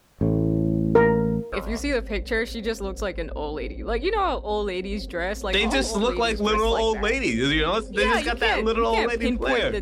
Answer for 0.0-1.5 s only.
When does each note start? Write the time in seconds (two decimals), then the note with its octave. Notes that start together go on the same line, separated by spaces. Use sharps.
0.21 A1 A2
0.95 A#4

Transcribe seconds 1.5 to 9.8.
era. you see the picture, she just looks like an old lady. Like you know how old ladies dress. Like They all just old look like ladies dress little like old that. ladies. You know, they yeah, just you got that can't- little you old can't lady pinpoint flair. the